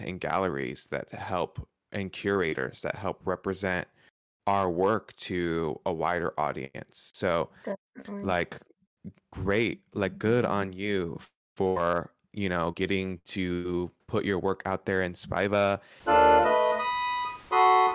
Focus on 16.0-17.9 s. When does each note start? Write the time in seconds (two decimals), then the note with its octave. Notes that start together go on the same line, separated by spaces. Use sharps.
16.07 D#2 D4 F4 A4 F#6
16.44 A3 B4 D#5
16.79 B5 D#6
17.52 F#4 A4 B5 C6 D#6